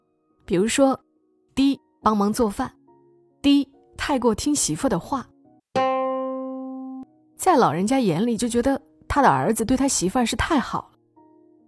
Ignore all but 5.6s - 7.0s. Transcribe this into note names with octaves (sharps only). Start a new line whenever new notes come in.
C4